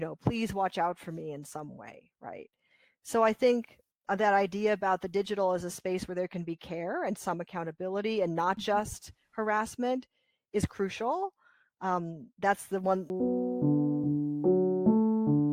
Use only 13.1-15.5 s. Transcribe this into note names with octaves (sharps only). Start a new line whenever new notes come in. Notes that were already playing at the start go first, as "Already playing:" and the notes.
Already playing: F#3
B3
D3
D3
F#3
A3
D3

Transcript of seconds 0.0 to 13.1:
know, please watch out for me in some way, right? So I think uh, that idea about the digital as a space where there can be care and some accountability and not mm-hmm. just harassment is crucial. Um, that's the one.